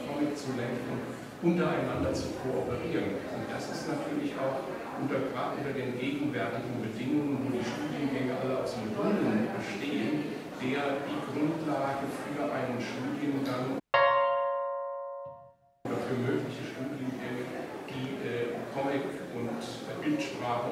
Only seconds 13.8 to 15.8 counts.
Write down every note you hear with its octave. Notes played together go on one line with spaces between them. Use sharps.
C#5 F5 A#5 C6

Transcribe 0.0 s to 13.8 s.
Comic zu lenken, untereinander zu kooperieren. Und das ist natürlich auch unter, gerade unter den gegenwärtigen Bedingungen, wo die Studiengänge alle aus Modulen bestehen, der die Grundlage für einen Studiengang